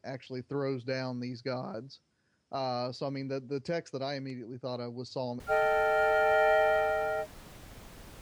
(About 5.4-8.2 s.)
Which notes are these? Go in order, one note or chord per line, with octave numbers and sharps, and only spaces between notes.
A4 D#5 G5 F6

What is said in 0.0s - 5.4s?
actually throws down these gods. Uh, so I mean, the the text that I immediately thought of was Psalm